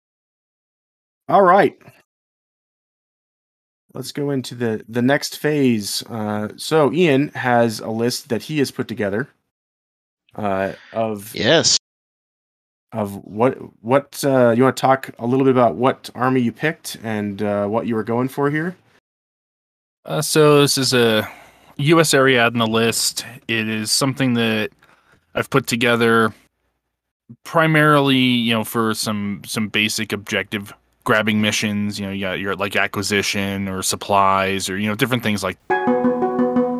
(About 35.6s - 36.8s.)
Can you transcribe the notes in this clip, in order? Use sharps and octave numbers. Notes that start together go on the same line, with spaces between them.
F#4 G#5
B3
B3
F#4
B3
B3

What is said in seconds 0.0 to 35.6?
All right, let's go into the the next phase. Uh, so Ian has a list that he has put together uh, of Yes. of what what uh, you want to talk a little bit about what army you picked and uh, what you were going for here. Uh, so this is a U.S. Ariadna list. It is something that I've put together primarily, you know, for some some basic objective grabbing missions. You know, you got your like acquisition or supplies or you know different things like